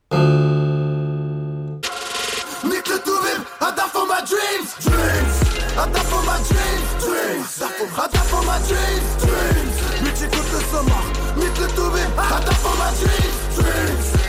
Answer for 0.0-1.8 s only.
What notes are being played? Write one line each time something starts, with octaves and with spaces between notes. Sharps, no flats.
D2 F3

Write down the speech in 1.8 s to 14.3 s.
Nique le tout vide, I die for my dreams, dreams. I for my dreams, dreams. I for my dreams, dreams. Mais j'écoute le sommet, nique le tout for my dreams, dreams.